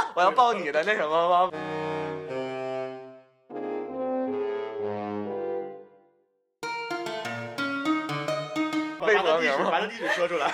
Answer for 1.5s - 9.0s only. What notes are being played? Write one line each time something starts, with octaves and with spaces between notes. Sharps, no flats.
F#2 D#3
C3
D3 A#3 C4 D#4 F4 G#4
D2 C4
A2 G#4
G#2
D3 G3 F4 G4 B4
A#4
F4
A3
A#2
C#4
D#4
D3
D#5
D#4
D#4